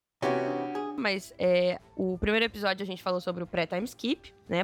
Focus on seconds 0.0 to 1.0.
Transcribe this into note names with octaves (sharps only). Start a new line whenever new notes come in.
C3 E3 B3 C#4 F#4 G4 C#5 F#5
D4 D5
G#4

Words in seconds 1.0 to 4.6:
mas é, o primeiro episódio a gente falou sobre o pré-time skip, né?